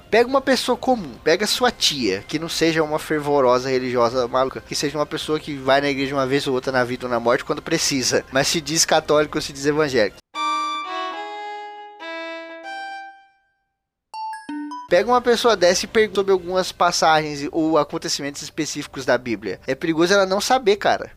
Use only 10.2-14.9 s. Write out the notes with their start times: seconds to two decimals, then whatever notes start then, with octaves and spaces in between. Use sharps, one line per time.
10.34 D#4 D6
10.84 E4 F#4
11.15 G#4
12.00 E4
12.64 G5
14.14 A5
14.33 G#6
14.49 D4
14.71 B5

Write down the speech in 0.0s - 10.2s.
Pega uma pessoa comum, pega sua tia, que não seja uma fervorosa religiosa maluca, que seja uma pessoa que vai na igreja uma vez ou outra na vida ou na morte quando precisa, mas se diz católico ou se diz evangélico.